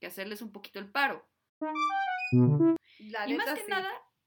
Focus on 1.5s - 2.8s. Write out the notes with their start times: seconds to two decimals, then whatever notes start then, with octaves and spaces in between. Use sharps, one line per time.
1.61 D#4
1.75 D6
1.89 G5
2.07 F#5
2.18 D#7
2.32 B2
2.46 D3
2.59 E4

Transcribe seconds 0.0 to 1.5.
que hacerles un poquito el paro.